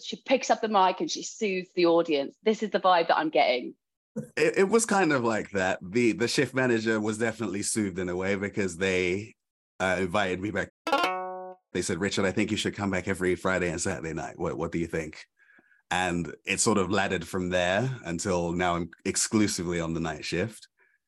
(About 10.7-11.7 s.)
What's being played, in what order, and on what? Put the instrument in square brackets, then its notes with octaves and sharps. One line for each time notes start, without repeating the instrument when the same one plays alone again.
[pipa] E4
C#4
F4
F#3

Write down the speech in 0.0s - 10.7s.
She picks up the mic and she soothes the audience. This is the vibe that I'm getting. it, it was kind of like that. The the shift manager was definitely soothed in a way because they uh, invited me back.